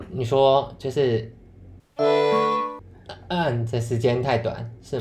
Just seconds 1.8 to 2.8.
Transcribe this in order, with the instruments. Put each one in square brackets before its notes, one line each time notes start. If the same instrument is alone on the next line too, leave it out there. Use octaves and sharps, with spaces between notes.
[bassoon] D3 [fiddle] D4 B4 [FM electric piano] E5
[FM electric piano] A3 [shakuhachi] C#6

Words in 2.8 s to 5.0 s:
按的时间太短，是吗？